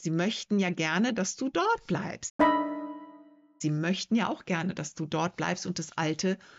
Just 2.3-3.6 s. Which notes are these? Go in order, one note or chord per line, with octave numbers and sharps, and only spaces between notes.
D4 D#4 D#5 E5 B5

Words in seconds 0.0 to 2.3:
Sie möchten ja gerne, dass du dort bleibst.